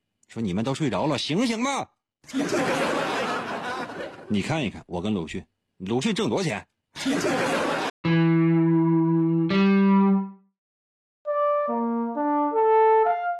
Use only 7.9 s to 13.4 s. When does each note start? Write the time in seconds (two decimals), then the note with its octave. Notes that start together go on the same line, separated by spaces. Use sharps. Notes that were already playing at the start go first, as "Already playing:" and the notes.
8.05 E3
9.50 G3
11.27 D5
11.69 A#3
12.17 D4
12.53 A4
13.05 F5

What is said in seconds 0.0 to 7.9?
：“说你们都睡着了，醒醒吧！你看一看，我跟鲁迅，鲁迅挣多少钱？